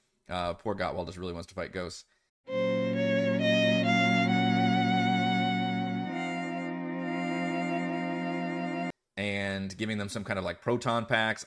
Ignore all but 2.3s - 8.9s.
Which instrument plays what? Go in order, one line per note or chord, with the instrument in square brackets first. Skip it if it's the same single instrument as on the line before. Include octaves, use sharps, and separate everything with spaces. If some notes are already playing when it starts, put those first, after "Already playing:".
[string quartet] A#2 F#3 C#4 C5
C#5
D#5
F5
F#5
F3 C4 D#4 F5
F5
F5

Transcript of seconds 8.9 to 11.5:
and giving them some kind of like proton packs.